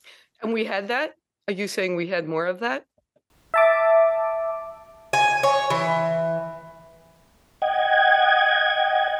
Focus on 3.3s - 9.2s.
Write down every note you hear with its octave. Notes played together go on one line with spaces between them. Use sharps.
E5 A5 D6
G#5
C#5
E3
D#5 F#5 G5 G#6